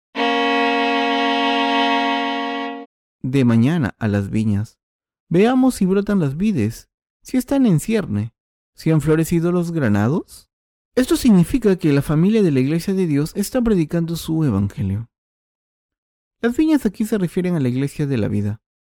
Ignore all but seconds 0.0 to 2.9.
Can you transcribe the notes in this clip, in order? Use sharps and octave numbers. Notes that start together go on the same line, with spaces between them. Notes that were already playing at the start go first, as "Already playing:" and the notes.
A#3 C#4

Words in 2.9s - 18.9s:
de mañana a las viñas, veamos si brotan las vides, si están en cierne, si han florecido los granados? Esto significa que la familia de la Iglesia de Dios está predicando su Evangelio. Las viñas aquí se refieren a la Iglesia de la vida